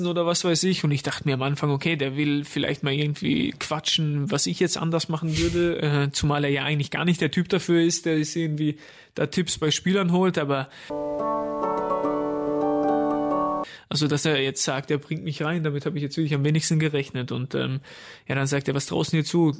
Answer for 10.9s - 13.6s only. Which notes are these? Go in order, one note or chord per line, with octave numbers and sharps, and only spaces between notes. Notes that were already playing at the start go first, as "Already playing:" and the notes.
Already playing: D3 B4
A3
F#3 A4
B4
C#5
D3 D5
D3
G5
G5
A3 F#5
D5
F#3 C#5